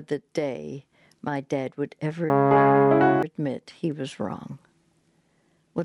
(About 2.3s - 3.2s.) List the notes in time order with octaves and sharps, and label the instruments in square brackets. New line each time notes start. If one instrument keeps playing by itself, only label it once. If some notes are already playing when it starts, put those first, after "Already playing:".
Already playing: [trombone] C#3 [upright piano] G#3
[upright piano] G#3 G#4
E4
F#4